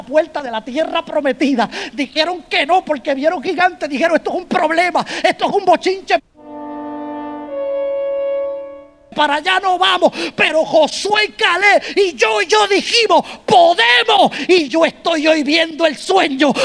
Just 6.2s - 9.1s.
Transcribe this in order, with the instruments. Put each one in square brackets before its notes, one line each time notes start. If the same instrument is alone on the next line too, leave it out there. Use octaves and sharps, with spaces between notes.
[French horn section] A#2 B3 D4
D4 E4 C#5